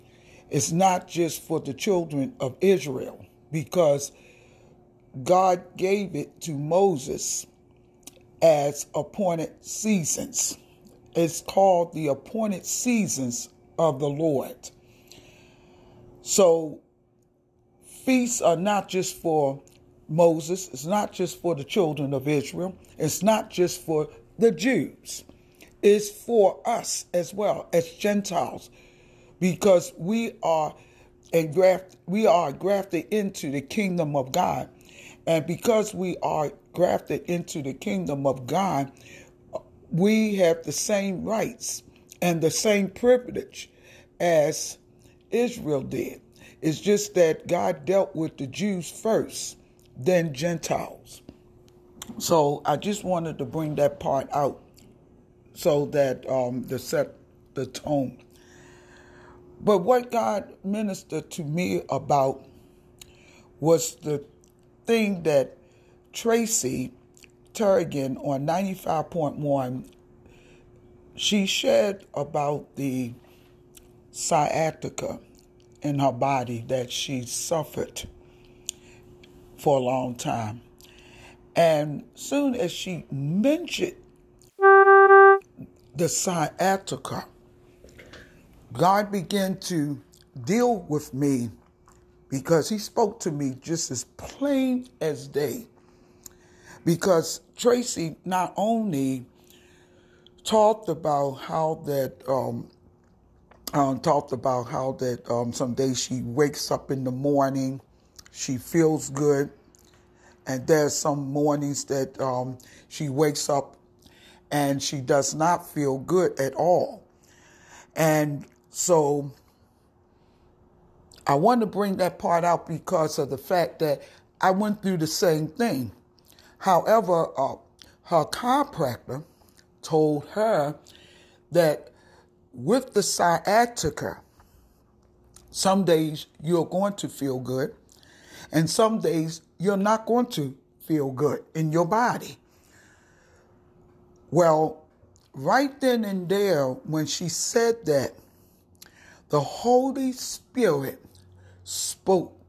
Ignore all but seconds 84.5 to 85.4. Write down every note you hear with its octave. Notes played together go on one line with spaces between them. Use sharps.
G4
G4
G4